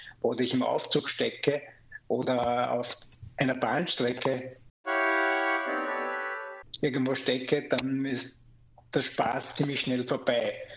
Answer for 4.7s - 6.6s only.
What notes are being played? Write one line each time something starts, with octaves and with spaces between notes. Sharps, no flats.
E4 G4 C#5 F5 F#5 C#6
B3 C4 D#4 G4 C#5 D5
G4 A4 B4 C#5